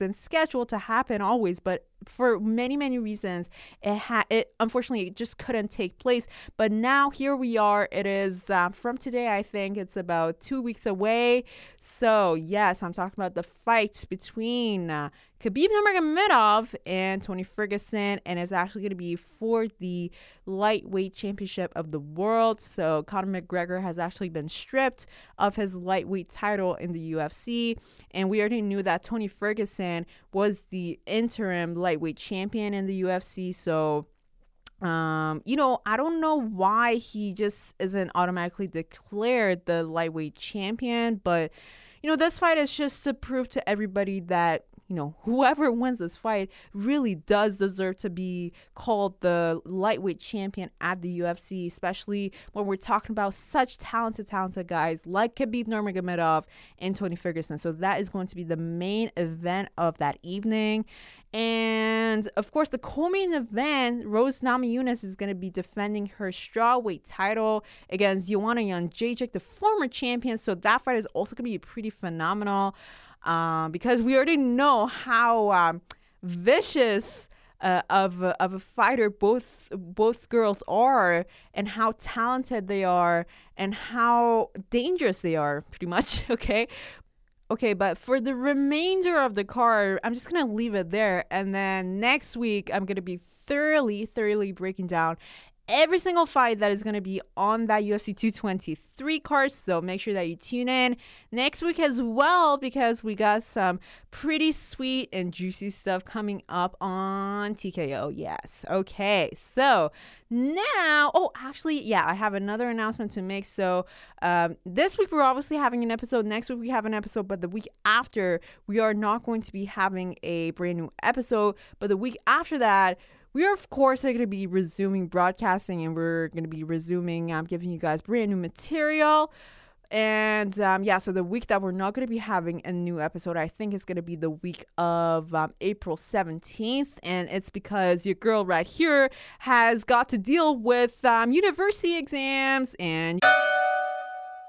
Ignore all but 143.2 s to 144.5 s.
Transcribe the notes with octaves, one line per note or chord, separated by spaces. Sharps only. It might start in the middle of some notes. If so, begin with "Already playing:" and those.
D5 D#5 F#5 E6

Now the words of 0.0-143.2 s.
been scheduled to happen always, but for many many reasons it had it unfortunately it just couldn't take place. But now here we are. It is uh, from today i think it's about two weeks away. So yes i'm talking about the fight between uh, Khabib Nurmagomedov and Tony Ferguson, and it's actually going to be for the lightweight championship of the world. So Conor McGregor has actually been stripped of his lightweight title in the UFC, and we already knew that Tony Ferguson was the interim lightweight champion in the UFC. So, um, you know, I don't know why he just isn't automatically declared the lightweight champion, but you know, this fight is just to prove to everybody that you know, whoever wins this fight really does deserve to be called the lightweight champion at the UFC, especially when we're talking about such talented, talented guys like Khabib Nurmagomedov and Tony Ferguson. So that is going to be the main event of that evening. And of course, the co-main event, Rose Namajunas is going to be defending her strawweight title against Joanna Jędrzejczyk, the former champion. So that fight is also going to be pretty phenomenal um, because we already know how um, vicious uh, of of a fighter both both girls are, and how talented they are, and how dangerous they are. Pretty much, okay. Okay, but for the remainder of the card, I'm just gonna leave it there, and then next week I'm gonna be thoroughly, thoroughly breaking down every single fight that is going to be on that UFC 223 card. So make sure that you tune in next week as well because we got some pretty sweet and juicy stuff coming up on TKO. Yes. Okay. So now, oh, actually, yeah, I have another announcement to make. So um, this week we're obviously having an episode. Next week we have an episode, but the week after we are not going to be having a brand new episode. But the week after that, we are, of course, are going to be resuming broadcasting and we're going to be resuming um, giving you guys brand new material. And um, yeah, so the week that we're not going to be having a new episode, I think is going to be the week of um, April 17th. And it's because your girl right here has got to deal with um, university exams, and